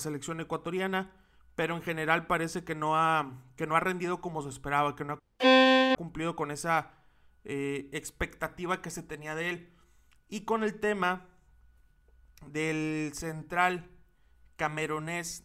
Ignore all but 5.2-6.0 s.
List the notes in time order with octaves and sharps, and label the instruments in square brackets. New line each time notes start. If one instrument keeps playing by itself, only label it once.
[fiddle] C4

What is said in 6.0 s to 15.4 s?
cumplido con esa eh, expectativa que se tenía de él. Y con el tema del central camerunés